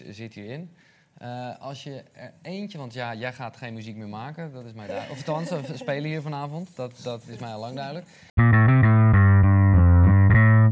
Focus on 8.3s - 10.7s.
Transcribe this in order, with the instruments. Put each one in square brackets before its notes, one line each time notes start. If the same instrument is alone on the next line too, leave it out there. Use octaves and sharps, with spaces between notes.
[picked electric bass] A#2
A2
C3
A2
G2
G2
F2
G2
G2
A2